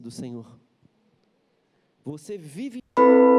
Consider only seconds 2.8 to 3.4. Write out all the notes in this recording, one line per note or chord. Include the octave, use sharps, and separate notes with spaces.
C4 E4 A4 B4 B5